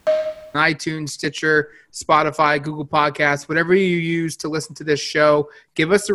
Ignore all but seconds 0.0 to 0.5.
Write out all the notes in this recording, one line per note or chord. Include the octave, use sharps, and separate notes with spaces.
D#5